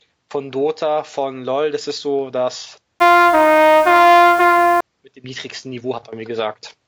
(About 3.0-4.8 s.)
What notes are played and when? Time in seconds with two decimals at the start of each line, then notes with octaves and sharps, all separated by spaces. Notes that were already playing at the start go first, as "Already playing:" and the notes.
Already playing: F4
3.33 D#4
3.86 F4
4.39 F4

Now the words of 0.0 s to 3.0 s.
von Dota, von LoL, das ist so das